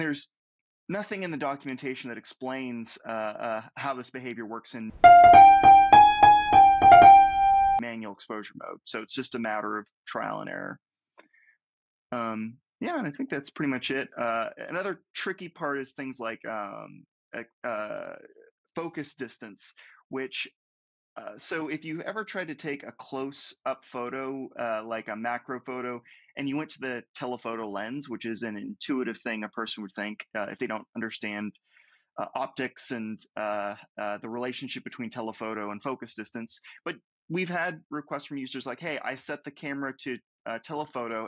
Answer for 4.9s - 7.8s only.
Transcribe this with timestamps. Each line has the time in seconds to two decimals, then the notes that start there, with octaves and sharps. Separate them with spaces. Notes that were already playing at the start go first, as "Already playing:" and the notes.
5.04 F5
5.24 F5
5.33 G5
5.63 G5
5.93 G#5
6.23 G#5
6.53 G5
6.82 G5
6.92 F5
7.02 G5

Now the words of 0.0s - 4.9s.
there's nothing in the documentation that explains uh, uh, how this behavior works in